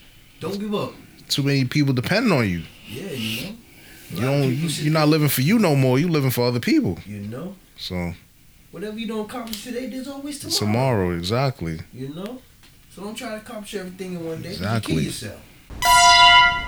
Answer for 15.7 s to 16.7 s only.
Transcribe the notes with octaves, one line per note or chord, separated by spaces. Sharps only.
F5 B5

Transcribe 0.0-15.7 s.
Don't give up. Too many people depending on you. Yeah, you know. You don't. You, you're not living for you no more. You living for other people. You know. So Whatever you don't accomplish today, there's always tomorrow. tomorrow, exactly, You know. So don't try to accomplish everything in one day. Exactly. You kill yourself.